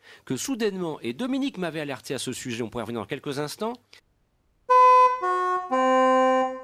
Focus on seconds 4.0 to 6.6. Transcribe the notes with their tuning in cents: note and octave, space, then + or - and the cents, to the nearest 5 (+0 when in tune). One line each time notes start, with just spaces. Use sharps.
B4 +40
F#4 -25
C4 -15